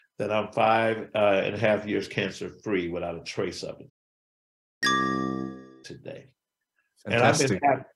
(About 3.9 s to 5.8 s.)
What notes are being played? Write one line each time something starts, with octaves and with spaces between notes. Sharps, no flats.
C2 D6 G#6 A#6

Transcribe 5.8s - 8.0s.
today. Fantastic. And I've been happy.